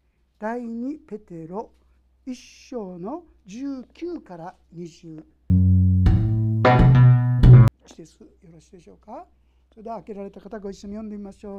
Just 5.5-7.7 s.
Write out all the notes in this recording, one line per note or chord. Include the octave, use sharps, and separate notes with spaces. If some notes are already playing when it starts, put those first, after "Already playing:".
Already playing: F#2
A2
B2
C3
B2
B2
A2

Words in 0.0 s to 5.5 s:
第2ペテロ 1 章の19から21